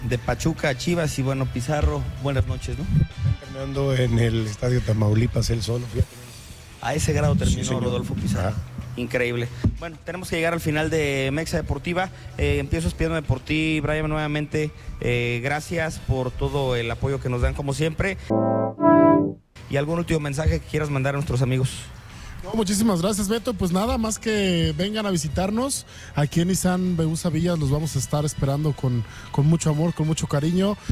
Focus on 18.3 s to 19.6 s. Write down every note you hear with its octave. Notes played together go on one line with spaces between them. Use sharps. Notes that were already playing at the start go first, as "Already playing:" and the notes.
Already playing: A2 G3 C4
A1 G2 D3 G3 D4 E4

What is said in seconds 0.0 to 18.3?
De Pachuca a Chivas y bueno, Pizarro, buenas noches, ¿no? terminando en el estadio Tamaulipas él solo, fíjate. A ese grado terminó Sí. Rodolfo Pizarro. Ah. Increíble. Bueno, tenemos que llegar al final de Mexa Deportiva. Eh, empiezo despidiéndome por ti, Brian, nuevamente. Eh, gracias por todo el apoyo que nos dan como siempre.